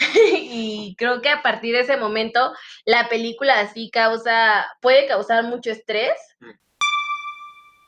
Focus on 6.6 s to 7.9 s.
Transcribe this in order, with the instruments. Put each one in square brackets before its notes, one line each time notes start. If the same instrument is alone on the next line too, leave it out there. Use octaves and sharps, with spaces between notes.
[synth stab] D6